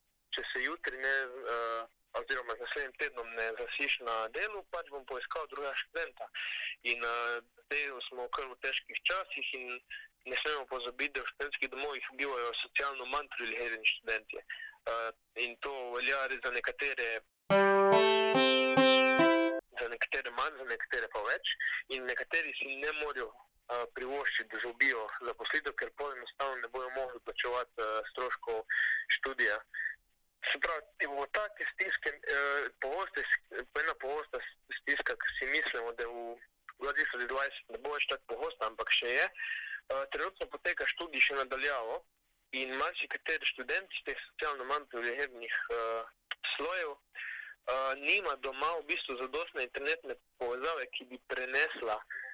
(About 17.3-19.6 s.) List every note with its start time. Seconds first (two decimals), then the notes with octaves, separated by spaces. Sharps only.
17.50 G3
17.92 A3
18.35 C4
18.77 C4
19.19 E4